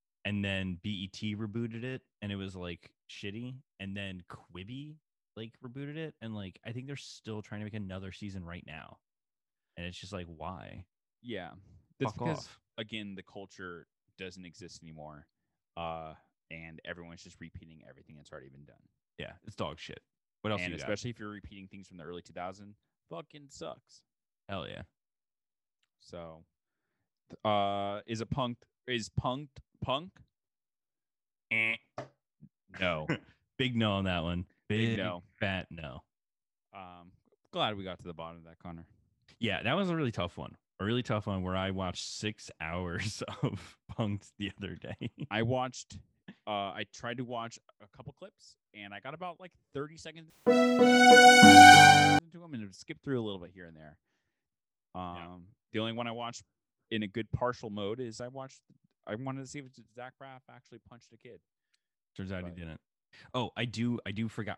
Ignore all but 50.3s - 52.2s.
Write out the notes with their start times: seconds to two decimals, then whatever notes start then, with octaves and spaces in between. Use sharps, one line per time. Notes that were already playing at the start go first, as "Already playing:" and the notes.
50.46 B3 E5
50.79 B3 F#5
51.11 B3 F#5
51.42 G2 G5
51.73 D3 G5